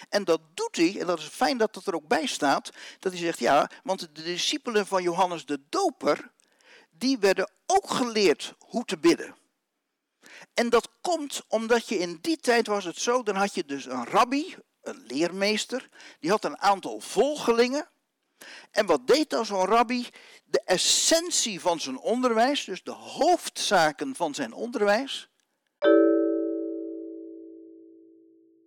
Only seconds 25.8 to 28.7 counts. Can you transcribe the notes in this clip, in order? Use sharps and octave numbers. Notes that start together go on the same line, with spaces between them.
E4 G4 A4 C#5 D5